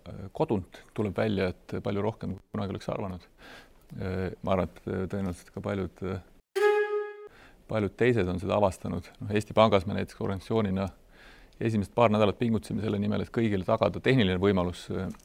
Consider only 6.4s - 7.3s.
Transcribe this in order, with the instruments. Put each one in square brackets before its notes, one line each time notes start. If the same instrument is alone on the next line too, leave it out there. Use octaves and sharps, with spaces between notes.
[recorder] G4
G#4